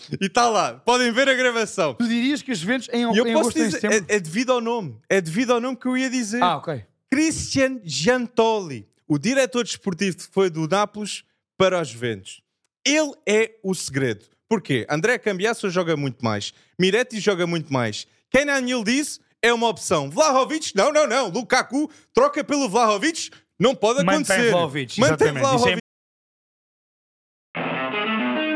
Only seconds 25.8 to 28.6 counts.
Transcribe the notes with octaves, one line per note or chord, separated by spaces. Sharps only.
E2 C3
C3
G#3
A3
B2
D#4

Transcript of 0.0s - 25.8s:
E está lá. Podem ver a gravação. Tu dirias que as Juventus em, eu em posso agosto em dizer, é, é devido ao nome. É devido ao nome que eu ia dizer. Ah, ok. Christian Giantoli, o diretor desportivo que foi do Nápoles para os Juventus. Ele é o segredo. Porquê? André Cambiasso joga muito mais. Miretti joga muito mais. Kenan Yildiz é uma opção. Vlahovic, não, não, não. Lukaku troca pelo Vlahovic. Não pode Mantém acontecer. Vlahovic, Mantém exatamente. Isso é Vlahovic.